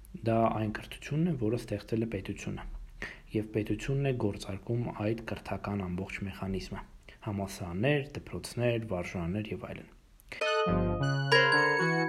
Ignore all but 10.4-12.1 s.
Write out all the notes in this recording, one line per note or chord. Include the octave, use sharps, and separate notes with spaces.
A4 D#5 D#6 F#6
G1 G2 F3
C#3 F#6
A#4 C5 B5 G#6
D3 G#6 C#7
E3 F#4 C#7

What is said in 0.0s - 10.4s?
դա այն կրթությունն է, որը ստեղծել է պետությունը, եւ պետությունն է գործարկում այդ կրթական ամբողջ մեխանիզմը՝ համալսարաններ, դպրոցներ, վարժարաններ եւ այլն։